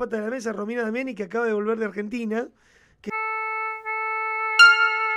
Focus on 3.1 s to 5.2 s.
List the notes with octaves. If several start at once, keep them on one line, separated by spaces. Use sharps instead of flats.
A4
A4
F6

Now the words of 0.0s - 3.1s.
pata de la mesa, Romina Damiani, que acaba de volver de Argentina, que